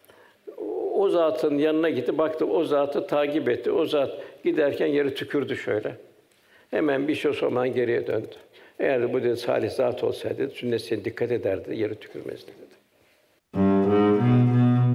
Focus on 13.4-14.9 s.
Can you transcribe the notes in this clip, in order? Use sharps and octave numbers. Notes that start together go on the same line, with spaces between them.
G2
G#2
B2
B2